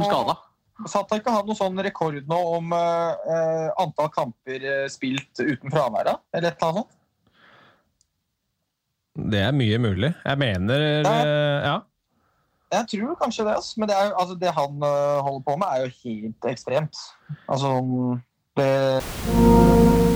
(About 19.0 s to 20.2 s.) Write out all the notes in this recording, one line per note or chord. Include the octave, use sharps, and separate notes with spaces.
G#1 F3 A#3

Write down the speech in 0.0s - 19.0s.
skada. Satt han ikke han noen sånn rekord nå om uh, antall kamper spilt uten fravær? da? Eller et eller annet sånt? det er mye mulig. Jeg mener eh, Ja. Jeg tror kanskje det, men det, er, altså, det han holder på med, er jo helt ekstremt. Altså, det,